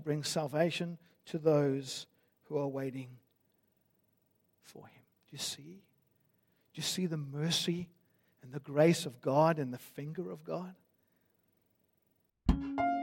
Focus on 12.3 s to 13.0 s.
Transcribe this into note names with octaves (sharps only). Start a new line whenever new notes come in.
C#4
F5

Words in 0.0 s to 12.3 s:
bring salvation to those who are waiting for him. Do you see? Do you see the mercy and the grace of God and the finger of God?